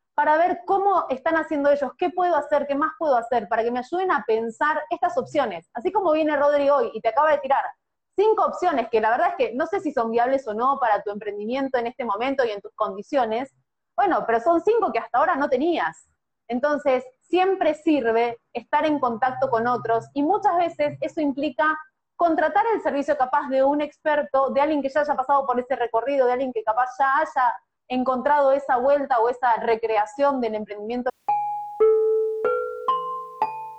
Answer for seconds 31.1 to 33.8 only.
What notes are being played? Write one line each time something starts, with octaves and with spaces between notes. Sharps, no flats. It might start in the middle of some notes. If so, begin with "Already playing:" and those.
G#5
A4
B4
C6
A5